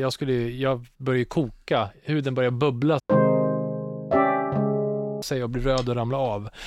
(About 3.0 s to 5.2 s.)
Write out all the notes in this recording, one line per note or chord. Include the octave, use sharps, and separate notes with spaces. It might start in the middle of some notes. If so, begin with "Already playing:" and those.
C3 D#3 G#3 D#4 C5
C#4 G4 D5 E5
C#3 G#3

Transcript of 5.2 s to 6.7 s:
sig och bli röd och ramla av